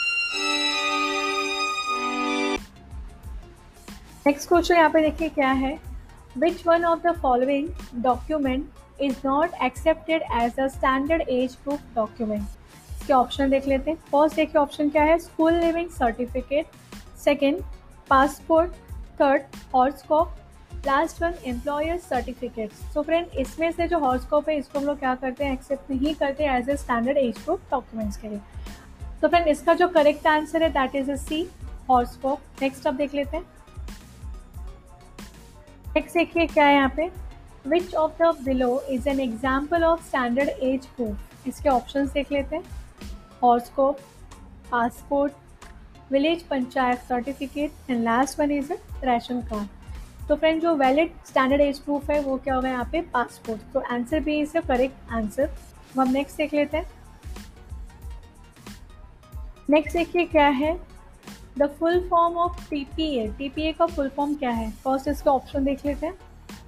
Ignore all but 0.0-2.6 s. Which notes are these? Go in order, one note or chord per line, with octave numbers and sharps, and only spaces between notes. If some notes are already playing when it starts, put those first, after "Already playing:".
Already playing: F6
D4 G4 E6
D#6
B3 D4 G4
D6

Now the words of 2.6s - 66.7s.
नेक्स्ट क्वेश्चन यहाँ पे देखिए क्या है। Which one of the following document is not accepted as a standard age proof document इसके ऑप्शन देख लेते हैं। फ़र्स्ट देखिए ऑप्शन क्या है। School leaving certificate second passport third horoscope last one employer certificate so friend इसमें से जो हॉर्सकॉप है, इसको हम लोग क्या करते हैं? एक्सेप्ट नहीं करते as a standard age group documents के लिए. तो फ्रेंड इसका जो करेक्ट आंसर है that is a C horoscope next आप देख लेते हैं. नेक्स्ट देखिए क्या है यहाँ पे? Which of the below is an example of standard age proof इसके ऑप्शन देख लेते हैं. Horoscope passport village panchayat certificate and last one is ration card तो फ्रेंड जो वैलिड स्टैंडर्ड एज प्रूफ है, वो क्या होगा यहाँ पे? पासपोर्ट तो आंसर भी इज़ करेक्ट आंसर हम नेक्स्ट देख लेते हैं। नेक्स्ट देखिए क्या है। The full form of TPA TPA का फुल फॉर्म क्या है? फ़र्स्ट इसका ऑप्शन देख लेते हैं।